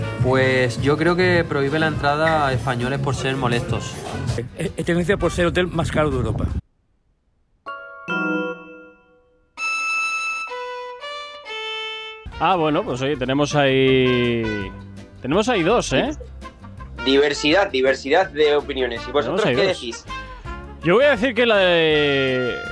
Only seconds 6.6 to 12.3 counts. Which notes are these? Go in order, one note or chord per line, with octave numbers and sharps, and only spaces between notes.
C#5 E5 C#6 F6
F3 G3 D#4 E4 F#4 B4 F6 E7
E6
B4
D5
A4